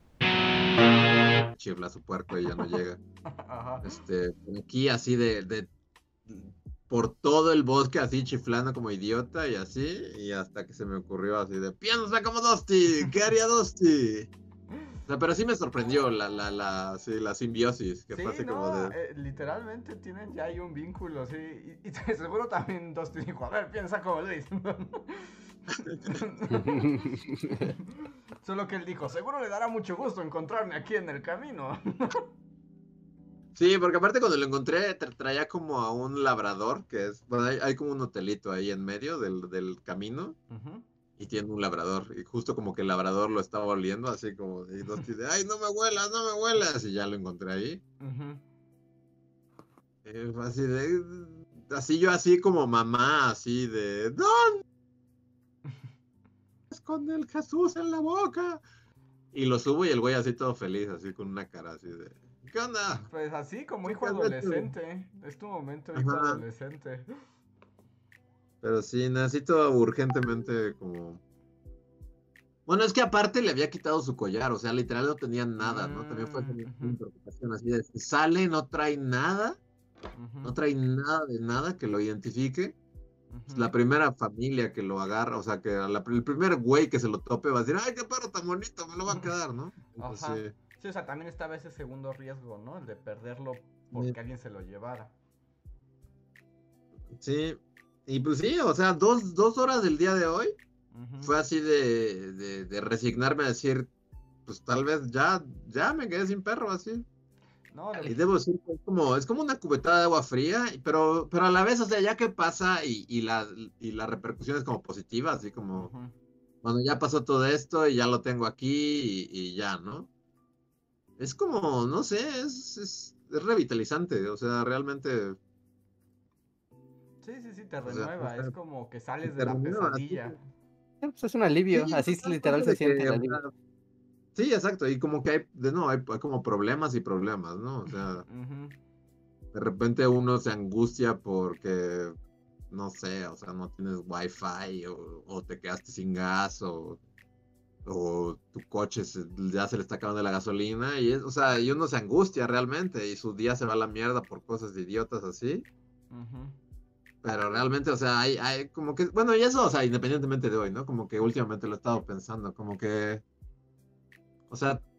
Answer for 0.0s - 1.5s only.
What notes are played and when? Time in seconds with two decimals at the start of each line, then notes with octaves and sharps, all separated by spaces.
0.22 E2 F#3
0.78 A#2 G#4 F5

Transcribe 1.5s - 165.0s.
chifla a su puerco y ya no llega. Ajá. Este, aquí así de, de por todo el bosque así chiflando como idiota y así, y hasta que se me ocurrió así de piensa como Dusty, ¿qué haría Dusty? O sea, pero sí me sorprendió la, la, la, sí, la simbiosis, que Sí, fue así no, como de... eh, literalmente tienen ya ahí un vínculo, sí. Y, y seguro también Dusty dijo, a ver, piensa como Luis. Solo que él dijo, seguro le dará mucho gusto encontrarme aquí en el camino. Sí, porque aparte cuando lo encontré tra- traía como a un labrador, que es, bueno, hay, hay como un hotelito ahí en medio del, del camino, Ujú. y tiene un labrador, y justo como que el labrador lo estaba oliendo, así como, y Dusty de, ay, no me huelas, no me huelas, y ya lo encontré ahí. Eh, así de. Así yo, así como mamá, así de. ¡Don! Esconde el Jesús en la boca. Y lo subo y el güey así todo feliz, así con una cara así de. ¿Qué onda? Pues así como hijo adolescente. Es tu momento, hijo Ajá. adolescente. Pero sí, necesito urgentemente como. Bueno, es que aparte le había quitado su collar, o sea, literal no tenía nada, ¿no? También fue como Mm, una preocupación así de. Sale, no trae nada, no trae nada de nada que lo identifique. La primera familia que lo agarra, o sea, que la- el primer güey que se lo tope va a decir, ay, qué perro tan bonito, me lo va a quedar, ¿no? Entonces, Ajá. sí. Sí, o sea, también estaba ese segundo riesgo, ¿no? El de perderlo porque Sí. alguien se lo llevara. sí, y pues sí, o sea, dos, dos horas del día de hoy fue así de, de, de resignarme a decir, pues tal vez ya, ya me quedé sin perro, así. No, Y debo decir que es como, es como una cubetada de agua fría, pero, pero a la vez, o sea, ya que pasa y, y, la, y la repercusión es como positiva, así como, Ujú. bueno, ya pasó todo esto y ya lo tengo aquí y, y ya, ¿no? Es como, no sé, es, es, es revitalizante, o sea, realmente... Sí, sí, sí, te renueva. o sea, es como que sales de la renueva, pesadilla. Pues es un alivio, Sí, así es literal se siente que, el alivio. Sí, exacto, y como que hay, de no, hay, hay como problemas y problemas, ¿no? O sea, de repente uno se angustia porque, no sé, o sea, no tienes wifi o, o te quedaste sin gas o, o tu coche se- ya se le está acabando la gasolina y es, o sea, y uno se angustia realmente y su día se va a la mierda por cosas de idiotas así. Pero realmente, o sea, hay, hay como que, bueno, y eso, o sea, independientemente de hoy, ¿no? Como que últimamente lo he estado pensando, como que, o sea,